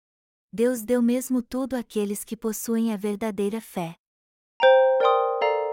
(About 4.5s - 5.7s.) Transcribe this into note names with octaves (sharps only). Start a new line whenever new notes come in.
C5 G5 A#5
A#4 D5 G5 C6 D#6
A4 D5 F5 A#5